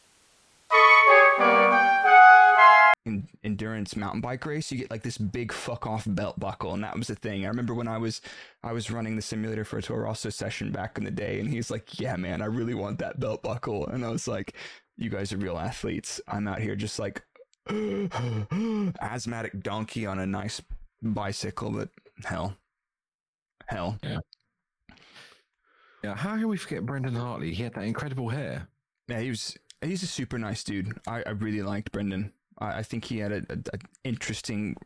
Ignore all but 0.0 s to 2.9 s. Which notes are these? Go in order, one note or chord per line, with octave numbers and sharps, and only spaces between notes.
A4 D#5 B5 C#6
G4 G#4 C#5
G3 A#3 B3 D5 C#6
G5
G#4 F#5
E5 F5 G#5 C6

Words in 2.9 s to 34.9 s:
in, endurance mountain bike race, you get like this big fuck off belt buckle, and that was the thing. I remember when I was I was running the simulator for a Toro Rosso session back in the day, and he's like, "Yeah, man, I really want that belt buckle," and I was like, "You guys are real athletes. I'm out here just like." asthmatic donkey on a nice bicycle, but hell, hell. Yeah, yeah. how can we forget Brendan Hartley? He had that incredible hair. Yeah, he was. He's a super nice dude. I, I really liked Brendan. I, I think he had a, a, a interesting